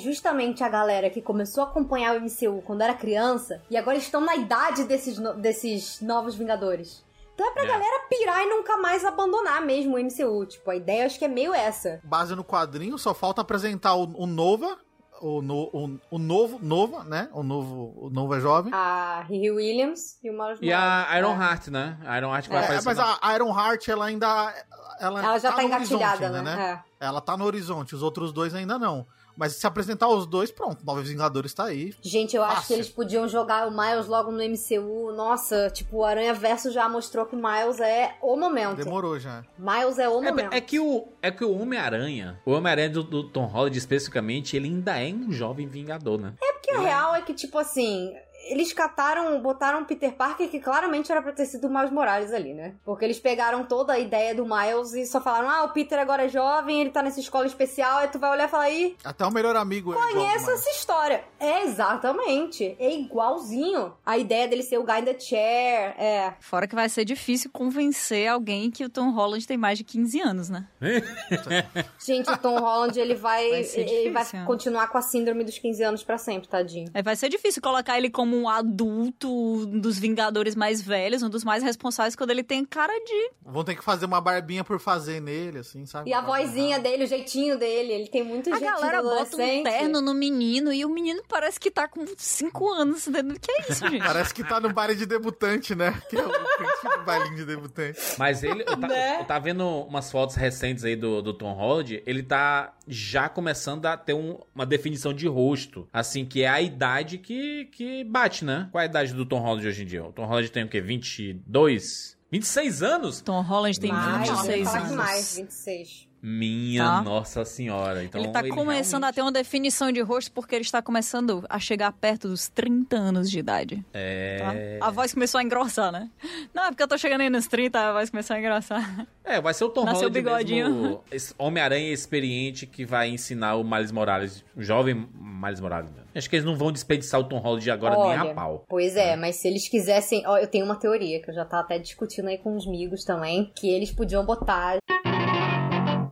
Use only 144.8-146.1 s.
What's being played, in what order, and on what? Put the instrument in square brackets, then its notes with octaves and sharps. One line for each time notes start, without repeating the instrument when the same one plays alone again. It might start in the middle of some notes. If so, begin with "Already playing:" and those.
[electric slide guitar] F#4
B2 F#3 F4
F#4
F4
F#4
F4
C#3 F#3 F#4
F4
C#3 F#3 F4
D4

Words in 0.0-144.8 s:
justamente a galera que começou a acompanhar o MCU quando era criança e agora estão na idade desses, no- desses novos Vingadores. Então é pra É. galera pirar e nunca mais abandonar mesmo o MCU. Tipo, a ideia eu acho que é meio essa. base no quadrinho, só falta apresentar o, o Nova, o, no, o, o novo, Nova, né? O novo, o novo é jovem. A Riri Williams e o Miles E a. Iron É. Heart, né? A Iron Heart que vai É, aparecer. mas na- a Iron Heart, ela ainda. Ela, Ela já tá no engatilhada, horizonte ainda, né? Ela tá no horizonte, os outros dois ainda não. Mas se apresentar os dois, pronto, Novos Vingadores tá aí. Gente, eu acho Fácil. que eles podiam jogar o Miles logo no MCU. Nossa, tipo, o Aranha Verso já mostrou que o Miles é o momento. Demorou já. Miles é o É, momento. é que o, é que o Homem-Aranha, o Homem-Aranha do, do Tom Holland especificamente, ele ainda é um jovem vingador, né? Porque a real é que, tipo assim, eles cataram, botaram o Peter Parker que claramente era pra ter sido o Miles Morales ali, né? Porque eles pegaram toda a ideia do Miles e só falaram: ah, o Peter agora é jovem, ele tá nessa escola especial, aí tu vai olhar e falar: ih, Até o melhor amigo é conheço Miles. essa história. É exatamente. É igualzinho. A ideia dele ser o guy in the chair, é. Fora que vai ser difícil convencer alguém que o Tom Holland tem mais de 15 anos, né? Gente, o Tom Holland, ele vai. Vai ser ele vai difícil. continuar com a síndrome dos 15 anos pra sempre, tadinho. É, vai ser difícil colocar ele como como um adulto um dos Vingadores mais velhos, um dos mais responsáveis, quando ele tem cara de. Vão ter que fazer uma barbinha por fazer nele, assim, sabe? E a vozinha dele, o jeitinho dele, ele tem muito A jeitinho galera bota um terno no menino e o menino parece que tá com 5 anos. entendeu? Que é isso, gente? Parece que tá no baile de debutante, né? Que é o tipo bailinho de debutante. Mas ele, eu, tá, Né? eu tava vendo umas fotos recentes aí do, do Tom Holland, ele tá já começando a ter um- uma definição de rosto, assim, que é a idade que, que bate, né? Qual é a idade do Tom Holland hoje em dia? O Tom Holland tem o quê? 22? 26 anos? Tom Holland tem mais, eu ia 26 falar que anos. mais, 26. Minha Tá. nossa senhora. Então, ele tá começando a ter uma definição de rosto porque ele está começando a chegar perto dos 30 anos de idade. É... Tá? A voz começou a engrossar, né? Não, é porque eu tô chegando aí nos 30, a voz começou a engrossar. É, vai ser o Tom Nasceu Holland bigodinho. mesmo, Homem-Aranha experiente que vai ensinar o Miles Morales, o jovem Miles Morales. né? Acho que eles não vão desperdiçar o Tom Holland agora nem Olha, a pau. Pois é, mas se eles quisessem. Ó, eu tenho uma teoria que eu já tava até discutindo aí com os amigos também. Que eles podiam botar